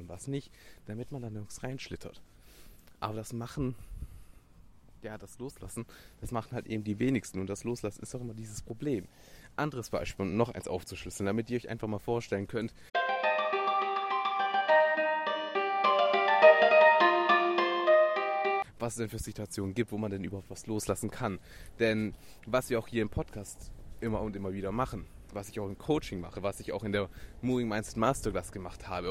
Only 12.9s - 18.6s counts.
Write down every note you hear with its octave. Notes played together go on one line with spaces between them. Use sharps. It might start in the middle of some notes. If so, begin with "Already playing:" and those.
C5 F5
G5
D#5 A5
D6
G4 D6
D6
G4 D#6
D6
G4 C6
D6
D5 G5
G5
D#4 A#5
D#4
D5
G4
D5 C6
F5
G4 F5
A5
A#4 D#5
F5
D#5
A#5
F4 C6
F4 D6
C5 C6
D#5
G4
G4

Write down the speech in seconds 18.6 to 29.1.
was es denn für Situationen gibt, wo man denn überhaupt was loslassen kann. Denn was wir auch hier im Podcast immer und immer wieder machen, was ich auch im Coaching mache, was ich auch in der Moving Mindset Masterclass gemacht habe.